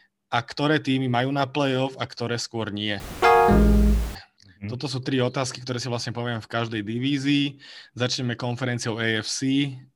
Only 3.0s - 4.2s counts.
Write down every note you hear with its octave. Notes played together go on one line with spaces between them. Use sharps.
F#4 A#4 F5 G#5 D#6
A1 G#3